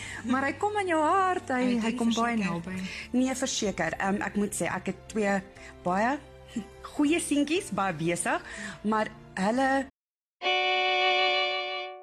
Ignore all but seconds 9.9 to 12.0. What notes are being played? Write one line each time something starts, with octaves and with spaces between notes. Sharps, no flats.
F#4 D5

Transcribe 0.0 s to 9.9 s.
maar hy kom in jou hart, hy hy, kom baie naby. Nee, verseker. Um, ek moet sê ek het twee baie goeie seentjies baie besig, maar hulle